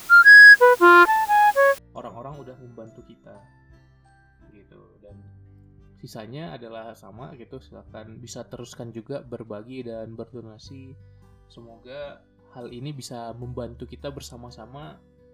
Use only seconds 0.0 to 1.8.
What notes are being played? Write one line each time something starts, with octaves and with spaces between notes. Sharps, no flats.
F6
G#6
B4
F4
A5
G#5
C#5